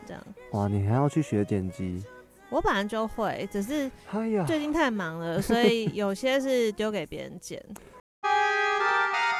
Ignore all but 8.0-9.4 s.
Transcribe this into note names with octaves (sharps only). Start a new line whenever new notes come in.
G4 G#4 G#5
G4 A#4 A5
F5 F#5 A#5 D#6 F6